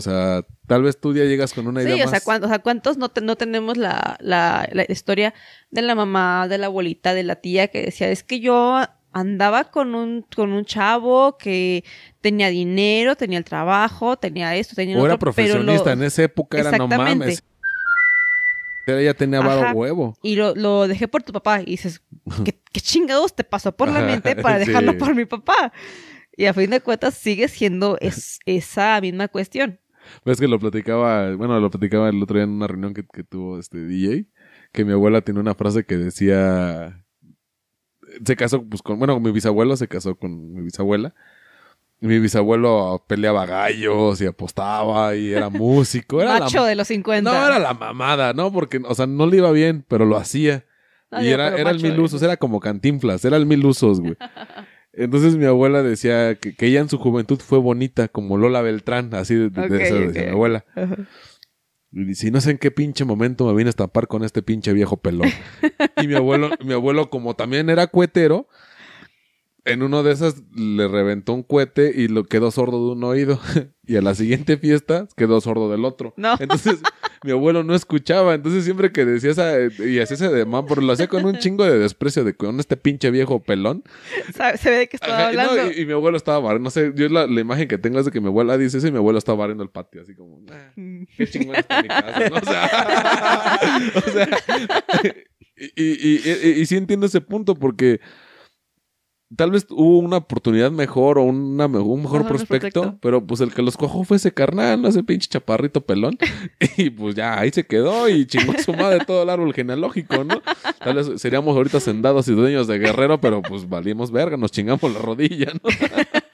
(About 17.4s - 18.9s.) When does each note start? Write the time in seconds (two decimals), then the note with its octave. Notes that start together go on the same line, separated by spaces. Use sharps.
17.64 G6
17.74 F#6
17.85 F6
17.96 B6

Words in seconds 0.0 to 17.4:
O sea, tal vez tú ya llegas con una idea Sí, o más... sea, ¿cuántos, o sea, ¿cuántos no, te- no tenemos la, la, la historia de la mamá, de la abuelita, de la tía que decía, es que yo andaba con un, con un chavo que tenía dinero, tenía el trabajo, tenía esto, tenía O era otro, pero lo- profesionista. En esa época era no mames.